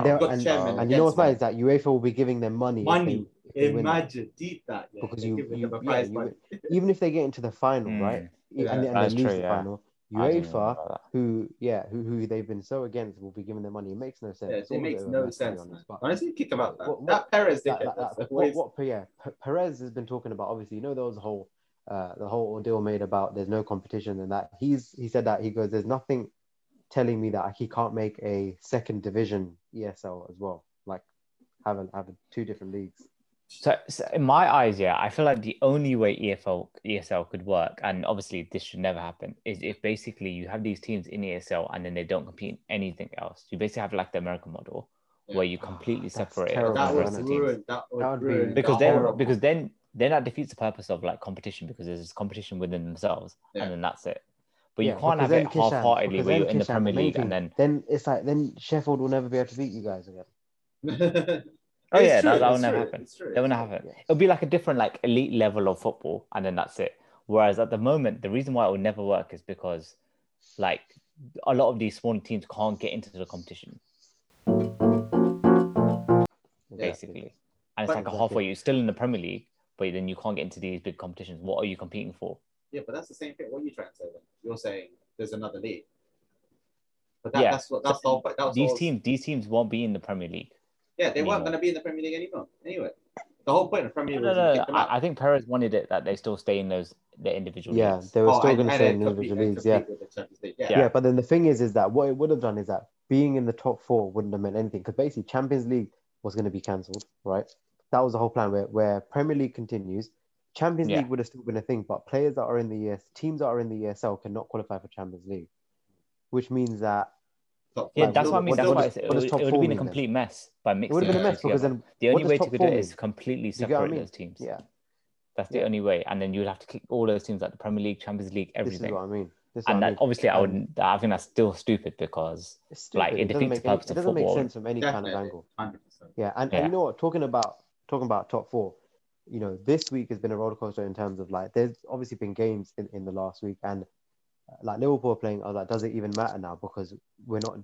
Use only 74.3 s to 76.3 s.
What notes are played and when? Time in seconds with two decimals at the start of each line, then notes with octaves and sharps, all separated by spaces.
74.47 A2 F#3 A#3
74.80 A2 F#3 A#3
75.12 F3 A#3 C#4 F#4
75.44 F3 A#3 C#4 F#4
75.76 A#2 F3 A3
76.08 A#2 F3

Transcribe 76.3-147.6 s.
basically, and it's But- like a halfway. You're still in the Premier League, but then you can't get into these big competitions. What are you competing for? Yeah, but that's the same thing. What are you trying to say then? You're saying there's another league. But that, Yeah. that's what that's whole. That These all- teams, these teams won't be in the Premier League. Yeah, they weren't going to be in the Premier League anymore. Anyway, the whole point of Premier No, League no, was no. to kick them out. I, I think Perez wanted it that they still stay in those the individual Yeah, leagues. they were Oh, still going to and stay in compete- individual and leagues. Yeah. compete with the Champions League. Yeah. Yeah. yeah, But then the thing is, is that what it would have done is that being in the top four wouldn't have meant anything because basically Champions League was going to be cancelled, right? That was the whole plan. Where where Premier League continues, Champions Yeah. League would have still been a thing, but players that are in the ES teams that are in the ESL cannot qualify for Champions League, which means that Top Yeah, that's what I What mean. That's does- why what it's, it, would- it would have been a mean then? complete mess by mixing. it would have been a them mess because then The only way to do four it mean? is completely you get I mean? those teams. Yeah, That's the Yeah. only way, and then you'd have to kick all those teams like the Premier League, Champions League, this is everything. what I mean. This And what I mean. obviously, I um, wouldn't. I think that's still stupid because it's like, stupid. it doesn't defeats make the any- purpose it doesn't make sense from any kind of angle. 100%. Yeah, and, and you know what? Talking about talking about top four, you know, this week has been a roller coaster in terms of like there's obviously been games in, in the last week and like Liverpool are playing. I was like, does it even matter now? Because we're not.